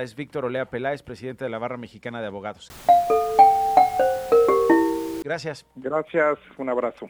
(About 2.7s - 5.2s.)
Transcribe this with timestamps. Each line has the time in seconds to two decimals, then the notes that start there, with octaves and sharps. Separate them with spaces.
2.89 F5
3.10 A4
3.39 G5
3.77 F#5
3.99 C5
4.32 A#4
4.48 G4
4.70 E4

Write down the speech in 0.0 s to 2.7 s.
Es Víctor Olea Peláez, presidente de la Barra Mexicana de Abogados.